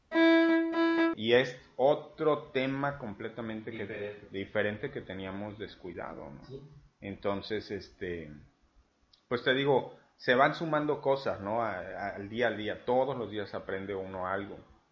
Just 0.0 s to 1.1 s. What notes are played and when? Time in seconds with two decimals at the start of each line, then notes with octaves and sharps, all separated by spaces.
0.13 E4
0.74 E4